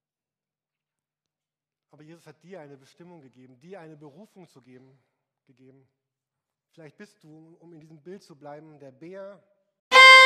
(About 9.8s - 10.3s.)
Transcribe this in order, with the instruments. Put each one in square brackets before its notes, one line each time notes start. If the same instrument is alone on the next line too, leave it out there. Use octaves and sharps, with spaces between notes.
[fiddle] C5